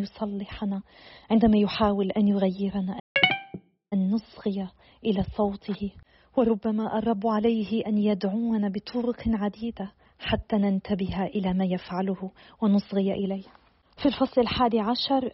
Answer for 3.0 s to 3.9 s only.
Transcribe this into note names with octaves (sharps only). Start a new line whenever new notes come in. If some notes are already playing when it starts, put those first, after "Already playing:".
C#5
F#5
G5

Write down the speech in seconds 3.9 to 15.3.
أن نصغي إلى صوته. وربما الرب عليه أن يدعونا بطرق عديدة حتى ننتبه إلى ما يفعله ونصغي إليه. في الفصل الحادي عشر